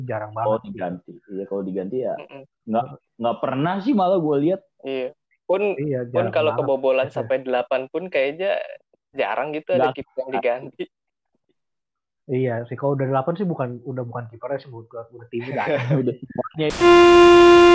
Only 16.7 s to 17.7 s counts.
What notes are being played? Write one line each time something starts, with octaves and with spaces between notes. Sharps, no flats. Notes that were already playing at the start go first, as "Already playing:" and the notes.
F4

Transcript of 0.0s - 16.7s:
jarang Kalau banget. diganti, iya kalau diganti ya Heeh. nggak pernah sih malah gue lihat. Iya. Pun Iya, pun kalau kebobolan Iya. sampai 8 pun kayaknya jarang gitu ada Nggak. kiper yang diganti. Iya sih kalau udah 8 sih bukan udah bukan kipernya sih udah udah tim udah,